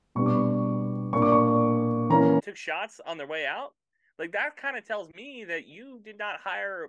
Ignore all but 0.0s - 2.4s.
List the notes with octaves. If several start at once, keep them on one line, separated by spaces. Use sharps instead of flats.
B2 G3 B3 D4 C#6
D6
C#6
A#2 A#3 D4 C#6
D6
C#6
E3 A#3 C#4 A#5